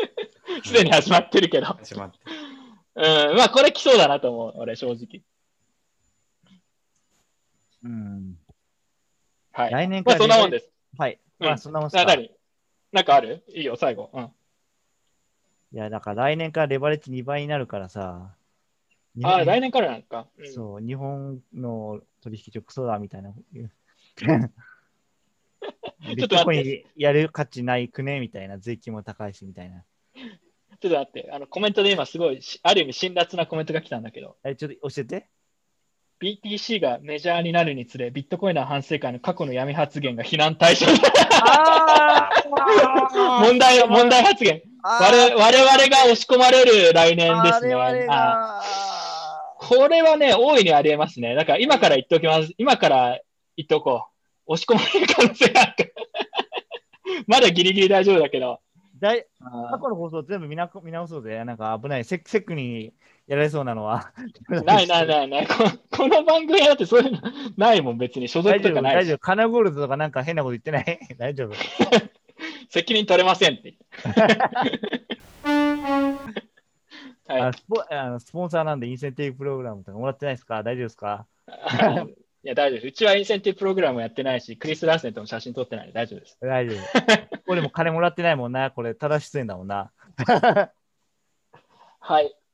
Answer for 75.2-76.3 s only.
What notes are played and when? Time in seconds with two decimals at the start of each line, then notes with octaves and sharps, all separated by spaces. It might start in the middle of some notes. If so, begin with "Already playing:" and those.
75.45 D4
75.83 C#4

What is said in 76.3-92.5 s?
はいあのスポあのスポンサーなんでインセンティブプログラムとかもらってないですか？大丈夫ですか？いや、大丈夫です。うちはインセンティブプログラムやってないし、クリス・ラーセンとも写真撮ってないんで大丈夫です。大丈夫。俺も金もらってないもんな。これ、ただ出演だもんな。はい。